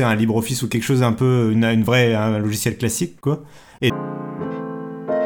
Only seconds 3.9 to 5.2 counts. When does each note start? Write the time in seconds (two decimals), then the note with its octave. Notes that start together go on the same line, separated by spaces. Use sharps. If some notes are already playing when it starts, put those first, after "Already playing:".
Already playing: D3 F3 G#3 C4
4.39 E3 A3 C4
5.08 A3 C4 F4 A#4 D#5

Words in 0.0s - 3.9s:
un LibreOffice ou quelque chose un peu une, vraie un logiciel classique quoi et